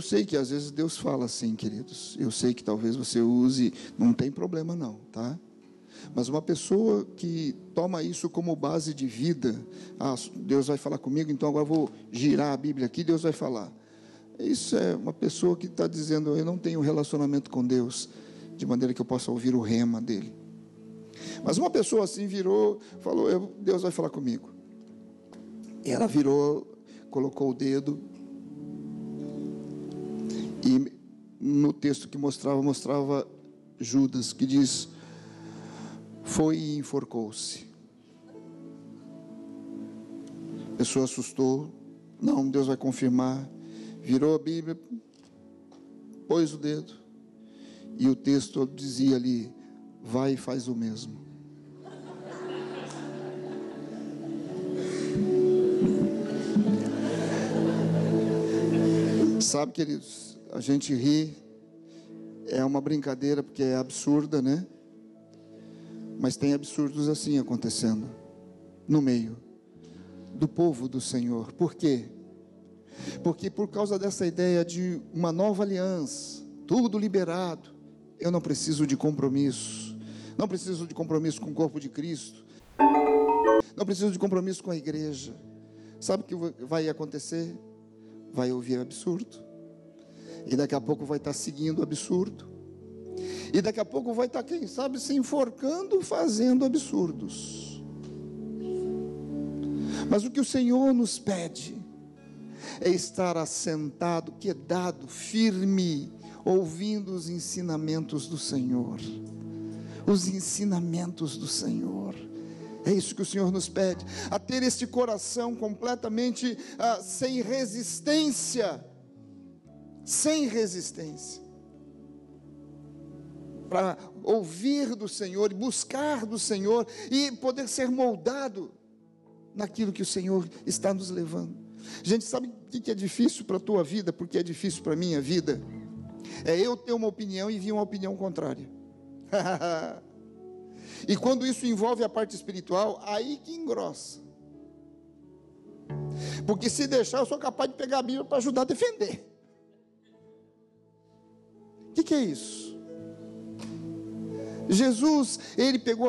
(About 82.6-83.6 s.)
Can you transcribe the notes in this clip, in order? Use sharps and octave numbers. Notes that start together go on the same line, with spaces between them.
C#4 D4 G4 D5 D#5 A5
A4 F#5
A4 F#5
A#5
E4 A4 C#5 C#6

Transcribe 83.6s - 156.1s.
Não preciso de compromisso com a igreja. Sabe o que vai acontecer? Vai ouvir absurdo. E daqui a pouco vai estar seguindo absurdo. E daqui a pouco vai estar, quem sabe, se enforcando, fazendo absurdos. Mas o que o Senhor nos pede é estar assentado, quedado, firme, ouvindo os ensinamentos do Senhor. os ensinamentos do Senhor. É isso que o Senhor nos pede, a ter este coração completamente ah, sem resistência, sem resistência, para ouvir do Senhor e buscar do Senhor e poder ser moldado naquilo que o Senhor está nos levando. Gente, sabe o que é difícil para a tua vida, porque é difícil para a minha vida? É eu ter uma opinião e vir uma opinião contrária. e quando isso envolve a parte espiritual, aí que engrossa. Porque se deixar, eu sou capaz de pegar a Bíblia para ajudar a defender. O que, que é isso? Jesus, ele pegou